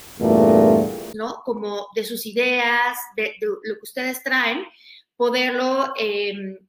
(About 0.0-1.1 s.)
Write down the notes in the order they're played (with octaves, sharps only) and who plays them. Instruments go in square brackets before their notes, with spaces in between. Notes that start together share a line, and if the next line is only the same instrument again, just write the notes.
[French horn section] E2 G2 A#2 A3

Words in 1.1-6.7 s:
¿no? Como de sus ideas, de, lo que ustedes traen, poderlo, em,